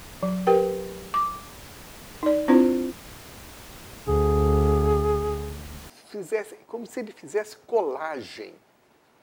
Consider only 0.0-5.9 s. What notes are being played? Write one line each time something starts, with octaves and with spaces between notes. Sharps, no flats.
F#3
G4 A#4 B4 G5
D6
D#4 D5
C4 D4 E4 F4 C5
D2 G#4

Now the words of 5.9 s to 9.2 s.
fizesse, como se ele fizesse colagem.